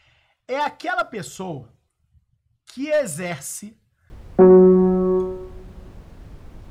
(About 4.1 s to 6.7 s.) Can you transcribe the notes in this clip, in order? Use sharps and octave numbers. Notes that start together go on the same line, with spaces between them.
F#3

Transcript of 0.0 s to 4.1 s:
é aquela pessoa que exerce.